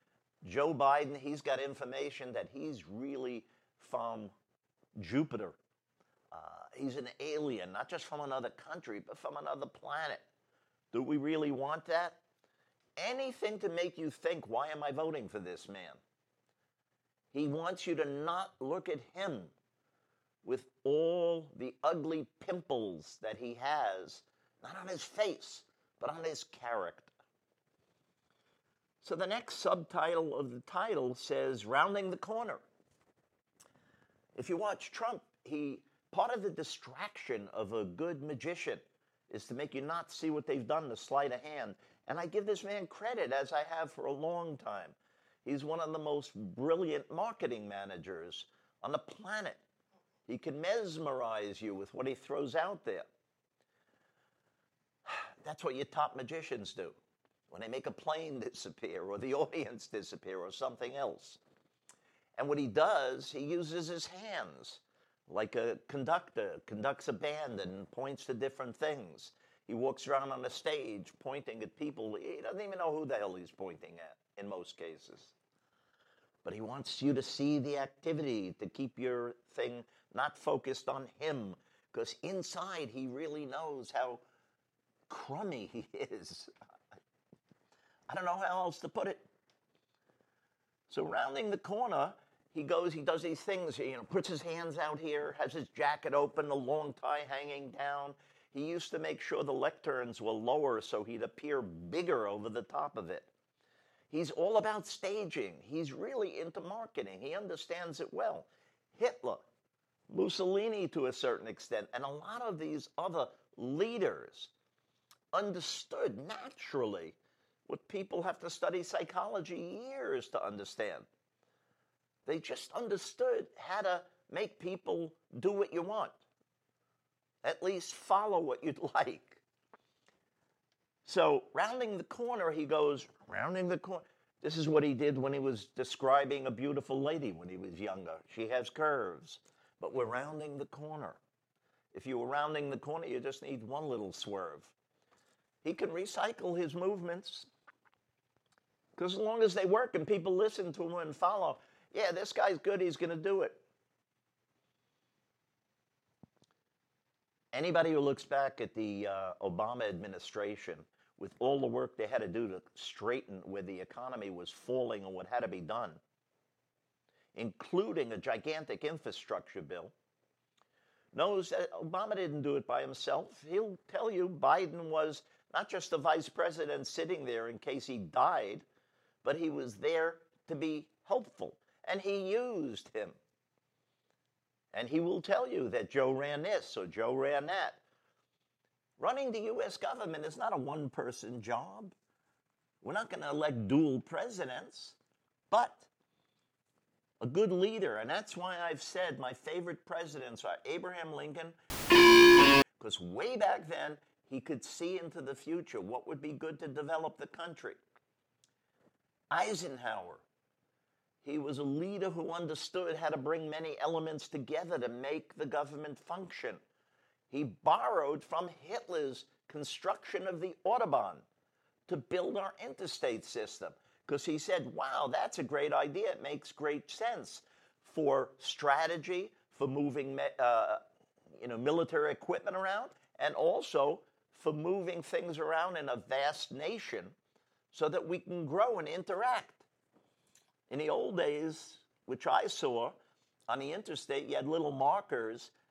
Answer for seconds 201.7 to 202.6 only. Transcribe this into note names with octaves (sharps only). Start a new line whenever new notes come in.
F4 B5
C#4 G#4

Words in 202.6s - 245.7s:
because way back then he could see into the future what would be good to develop the country. Eisenhower. He was a leader who understood how to bring many elements together to make the government function. He borrowed from Hitler's construction of the Autobahn to build our interstate system because he said, wow, that's a great idea. It makes great sense for strategy, for moving uh, you know, military equipment around, and also for moving things around in a vast nation so that we can grow and interact. In the old days, which I saw on the interstate, you had little markers